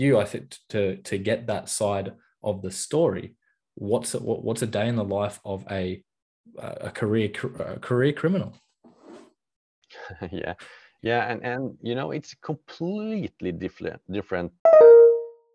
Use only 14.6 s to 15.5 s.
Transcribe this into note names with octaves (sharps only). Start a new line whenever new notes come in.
E5
D#5
A#4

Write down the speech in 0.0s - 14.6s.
you, I think to to get that side of the story, what's a, what's a day in the life of a a career a career criminal? yeah, yeah, and and you know it's completely different different